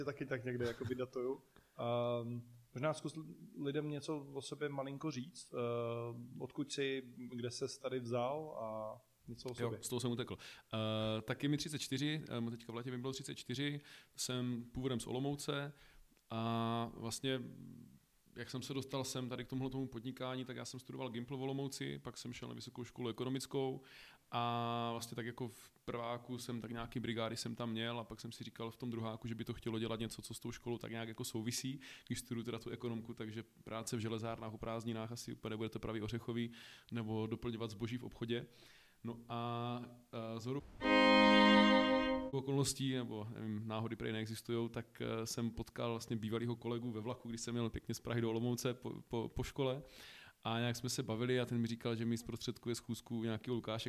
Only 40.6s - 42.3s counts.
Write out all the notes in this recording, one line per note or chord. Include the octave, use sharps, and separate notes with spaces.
G#3 C4 D#4 C6